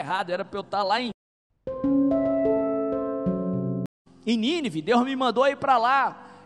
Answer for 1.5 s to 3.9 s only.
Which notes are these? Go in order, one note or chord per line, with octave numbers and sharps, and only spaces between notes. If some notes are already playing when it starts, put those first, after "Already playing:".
C5
C#4
E5
E5
A4
C5
F#3
C3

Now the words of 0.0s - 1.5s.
errado, era para eu estar lá em